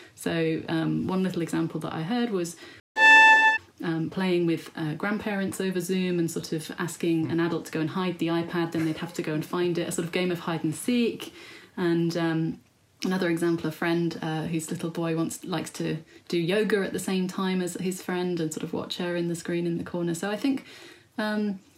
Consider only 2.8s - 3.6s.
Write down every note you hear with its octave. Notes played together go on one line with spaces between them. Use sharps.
A5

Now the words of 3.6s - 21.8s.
um, playing with uh, grandparents over Zoom and sort of asking an adult to go and hide the iPad, then they'd have to go and find it, a sort of game of hide and seek. And um, another example, a friend uh, whose little boy wants likes to do yoga at the same time as his friend and sort of watch her in the screen in the corner. So I think um,